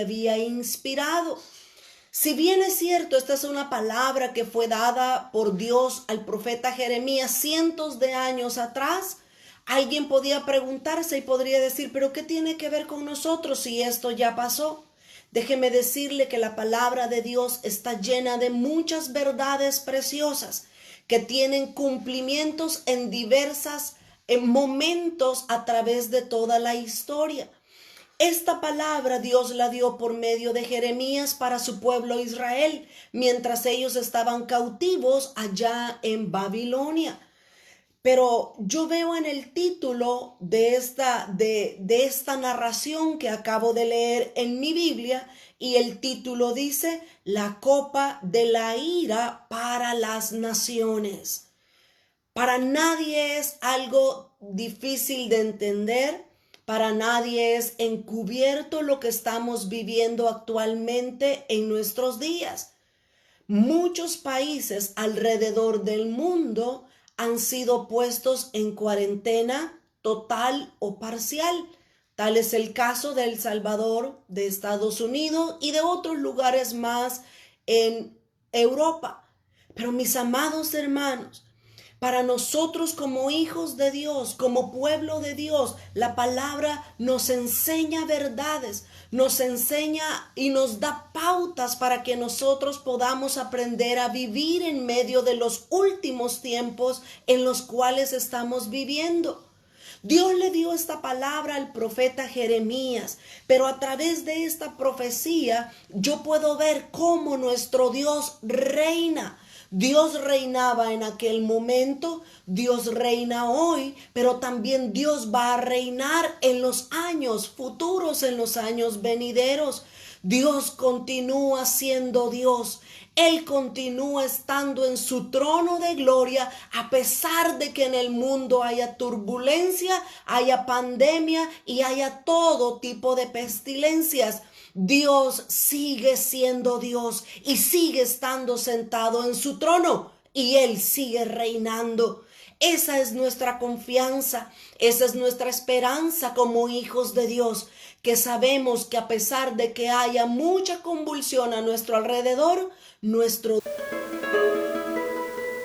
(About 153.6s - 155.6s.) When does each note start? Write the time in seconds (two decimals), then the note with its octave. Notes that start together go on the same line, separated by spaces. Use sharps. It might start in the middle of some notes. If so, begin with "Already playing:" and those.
153.66 D5
153.78 C#5
153.92 E4 C5
154.13 E4
154.23 C#5
154.33 G#4 D5
154.55 E4
154.75 E4
154.96 B4
155.16 B4
155.37 B4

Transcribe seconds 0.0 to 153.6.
había inspirado. Si bien es cierto, esta es una palabra que fue dada por Dios al profeta Jeremías cientos de años atrás, alguien podía preguntarse y podría decir, pero ¿qué tiene que ver con nosotros si esto ya pasó? Déjeme decirle que la palabra de Dios está llena de muchas verdades preciosas que tienen cumplimientos en diversas momentos a través de toda la historia. Esta palabra Dios la dio por medio de Jeremías para su pueblo Israel, mientras ellos estaban cautivos allá en Babilonia. Pero yo veo en el título de esta, de, de esta narración que acabo de leer en mi Biblia, y el título dice, La copa de la ira para las naciones. Para nadie es algo difícil de entender para nadie es encubierto lo que estamos viviendo actualmente en nuestros días. Muchos países alrededor del mundo han sido puestos en cuarentena total o parcial. Tal es el caso de El Salvador, de Estados Unidos y de otros lugares más en Europa. Pero mis amados hermanos, para nosotros como hijos de Dios, como pueblo de Dios, la palabra nos enseña verdades, nos enseña y nos da pautas para que nosotros podamos aprender a vivir en medio de los últimos tiempos en los cuales estamos viviendo. Dios le dio esta palabra al profeta Jeremías, pero a través de esta profecía yo puedo ver cómo nuestro Dios reina Dios reinaba en aquel momento, Dios reina hoy, pero también Dios va a reinar en los años futuros, en los años venideros. Dios continúa siendo Dios. Él continúa estando en su trono de gloria a pesar de que en el mundo haya turbulencia, haya pandemia y haya todo tipo de pestilencias. Dios sigue siendo Dios y sigue estando sentado en su trono y Él sigue reinando. Esa es nuestra confianza, esa es nuestra esperanza como hijos de Dios, que sabemos que a pesar de que haya mucha convulsión a nuestro alrededor, nuestro